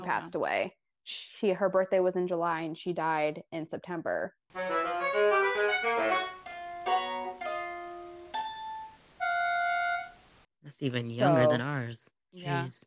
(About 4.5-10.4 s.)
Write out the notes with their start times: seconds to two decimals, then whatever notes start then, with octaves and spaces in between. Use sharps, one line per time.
4.55 F#3
4.69 E3
4.83 F3
5.00 C#5
5.13 G#3
5.31 G4
5.42 B4
5.55 G#3
5.68 F#5
5.83 A#3
5.97 A2
6.10 F#4
6.46 F4
6.86 B3 F#4 C#5 A#5
7.41 F4 D#5
8.34 A5
9.21 F5 F#5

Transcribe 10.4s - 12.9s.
That's even younger So- than ours. Yeah.